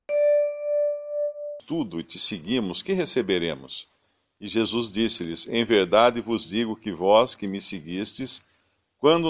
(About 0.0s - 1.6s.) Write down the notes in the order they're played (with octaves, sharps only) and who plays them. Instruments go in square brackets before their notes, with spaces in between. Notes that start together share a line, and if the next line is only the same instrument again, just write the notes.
[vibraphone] D5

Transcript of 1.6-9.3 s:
tudo e te seguimos, que receberemos? E Jesus disse-lhes: Em verdade vos digo que vós que me seguistes, quando